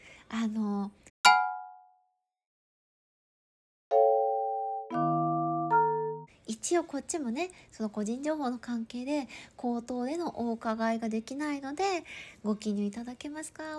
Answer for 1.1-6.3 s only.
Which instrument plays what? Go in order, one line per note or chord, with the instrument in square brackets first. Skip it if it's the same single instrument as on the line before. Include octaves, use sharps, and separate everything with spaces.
[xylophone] F#5 G#5 B5 F6
[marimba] A4 C#5 F5 [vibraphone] G5
[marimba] D#3 B3 [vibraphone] E4 F5 D6
[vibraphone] A4 [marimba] A#5 F6